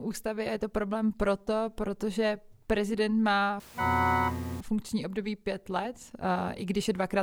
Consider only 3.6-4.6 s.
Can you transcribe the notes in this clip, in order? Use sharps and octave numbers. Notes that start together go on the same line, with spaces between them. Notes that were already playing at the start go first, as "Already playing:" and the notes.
F2 B2 F#3 F#5 B5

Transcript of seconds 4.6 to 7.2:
funkční období pět let, a i když je dvakrát,